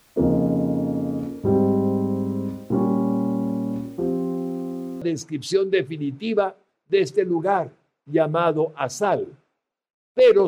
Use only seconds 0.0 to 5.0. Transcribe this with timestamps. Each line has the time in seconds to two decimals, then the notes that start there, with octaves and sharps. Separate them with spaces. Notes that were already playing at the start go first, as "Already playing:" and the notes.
0.16 F2 C#3 F3 A#3 D#4
1.43 G#2 G3 C4 G4
2.70 A#2 G3 C#4
3.98 F3 C4 G4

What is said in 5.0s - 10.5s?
descripción definitiva de este lugar llamado Asal. Pero